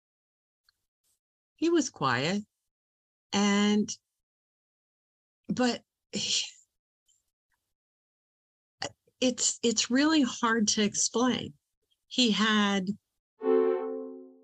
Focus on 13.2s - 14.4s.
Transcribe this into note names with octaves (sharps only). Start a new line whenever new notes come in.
C4 F#4 A4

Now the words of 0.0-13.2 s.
he was quiet. And, but it's it's really hard to explain. He had